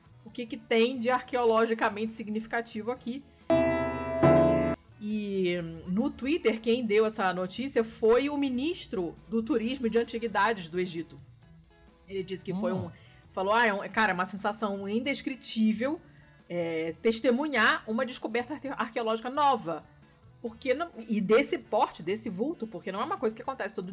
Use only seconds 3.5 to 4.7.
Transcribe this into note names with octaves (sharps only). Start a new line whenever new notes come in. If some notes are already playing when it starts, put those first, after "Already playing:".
Already playing: E2 C3 E4
E2 D3 F3 E4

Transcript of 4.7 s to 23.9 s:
E no Twitter, quem deu essa notícia foi o ministro do Turismo e de Antiguidades do Egito. Ele disse que hum. foi um. Falou, ah, é um, cara, é uma sensação indescritível é, testemunhar uma descoberta arqueológica nova. Porque não, e desse porte, desse vulto, porque não é uma coisa que acontece todo